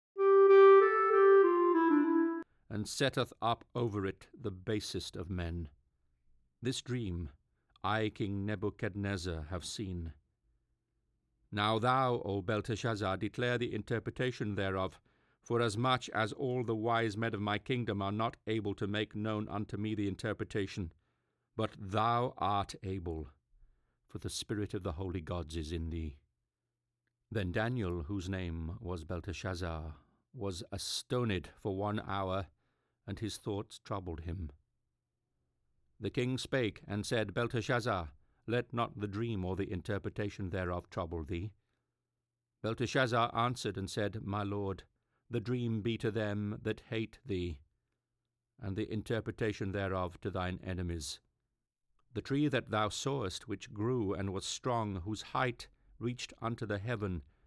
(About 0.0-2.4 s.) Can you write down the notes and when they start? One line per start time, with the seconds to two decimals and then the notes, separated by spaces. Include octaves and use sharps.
0.18 G4
0.49 G4
0.81 A4
1.11 G4
1.43 F4
1.74 E4
1.90 D4
2.05 E4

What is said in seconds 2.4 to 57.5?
and setteth up over it the basest of men. This dream I, King Nebuchadnezzar, have seen. Now thou, O Belteshazzar, declare the interpretation thereof, forasmuch as all the wise men of my kingdom are not able to make known unto me the interpretation, but thou art able, for the spirit of the holy gods is in thee. Then Daniel, whose name was Belteshazzar, was astoned for one hour, and his thoughts troubled him. The king spake and said, Belteshazzar, let not the dream or the interpretation thereof trouble thee. Belteshazzar answered and said, My lord, the dream be to them that hate thee, and the interpretation thereof to thine enemies. The tree that thou sawest, which grew and was strong, whose height reached unto the heaven,